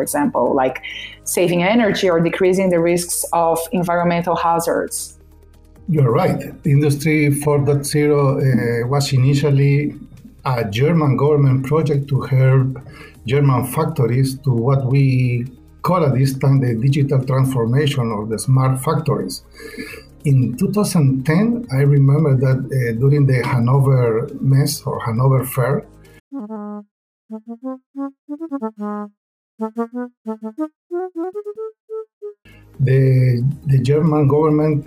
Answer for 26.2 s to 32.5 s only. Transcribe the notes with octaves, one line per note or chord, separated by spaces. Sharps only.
C#4
G#3
A3
G#3
A3
A#3
C4
C#4
D4
E4
C#4
A3
G#3
A3
A#3
B3
A3
A3
D#4
F4
F#4
E4
F#4
G#4
G#4
A4
A4
G#4